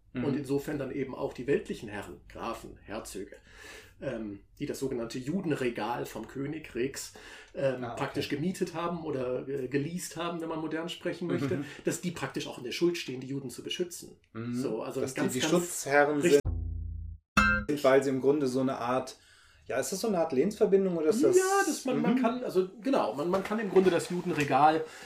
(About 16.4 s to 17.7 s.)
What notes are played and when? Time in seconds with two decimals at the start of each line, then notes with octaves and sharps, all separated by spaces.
16.45 G#1 E2
17.37 E1 A#1 G#3 C5 E6 F6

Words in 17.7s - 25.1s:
sind, weil sie im Grunde so eine Art ja, ist das so eine Art Lehnsverbindung oder ist das? Ja, das man, mhm. man kann, also genau, man, man kann im Grunde das Judenregal,